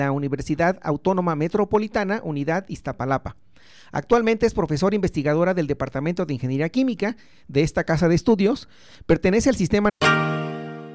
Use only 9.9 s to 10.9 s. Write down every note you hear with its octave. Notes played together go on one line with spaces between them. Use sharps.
D#3 A#3 G4 A#4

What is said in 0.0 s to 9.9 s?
la Universidad Autónoma Metropolitana, Unidad Iztapalapa. Actualmente es profesora investigadora del Departamento de Ingeniería Química de esta casa de estudios, pertenece al Sistema